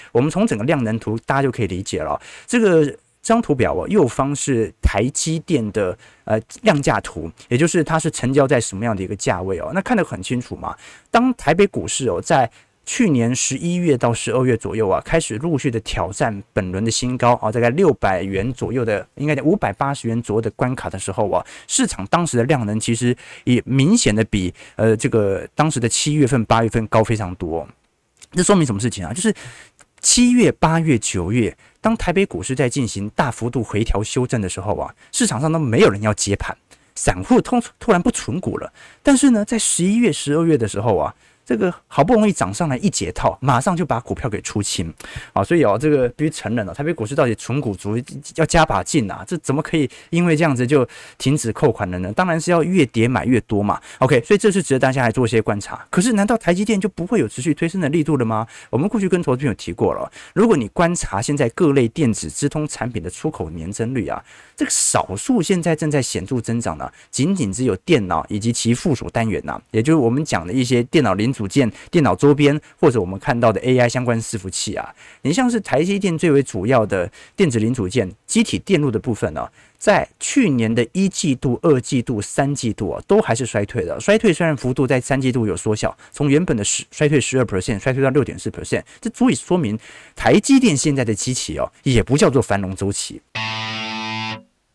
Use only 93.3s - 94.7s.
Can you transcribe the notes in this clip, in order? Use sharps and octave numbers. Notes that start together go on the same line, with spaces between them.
A2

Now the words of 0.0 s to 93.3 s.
我们从整个量能图大家就可以理解了，这个。这张图表哦，右方是台积电的呃量价图，也就是它是成交在什么样的一个价位哦？那看得很清楚嘛。当台北股市哦，在去年十一月到十二月左右啊，开始陆续的挑战本轮的新高啊，大概六百元左右的，应该在五百八十元左右的关卡的时候啊，市场当时的量能其实也明显的比呃这个当时的七月份、八月份高非常多。这说明什么事情啊？就是。七月、八月、九月，当台北股市在进行大幅度回调修正的时候啊，市场上都没有人要接盘，散户通突然不存股了。但是呢，在十一月、十二月的时候啊。这个好不容易涨上来一解套，马上就把股票给出清啊！所以哦，这个必须承认了，台北股市到底存股族要加把劲啊！这怎么可以因为这样子就停止扣款了呢？当然是要越跌买越多嘛。OK，所以这是值得大家来做一些观察。可是，难道台积电就不会有持续推升的力度了吗？我们过去跟投资朋友提过了，如果你观察现在各类电子资通产品的出口年增率啊，这个少数现在正在显著增长呢，仅仅只有电脑以及其附属单元呐，也就是我们讲的一些电脑零组。件、电脑周边，或者我们看到的 AI 相关伺服器啊，你像是台积电最为主要的电子零组件、机体电路的部分呢、在去年的一季度、二季度、三季度啊，都还是衰退的。衰退虽然幅度在三季度有缩小，从原本的十衰退十二 percent 衰退到六点四 percent，这足以说明 台积电现在的机器哦，也不叫做繁荣周期。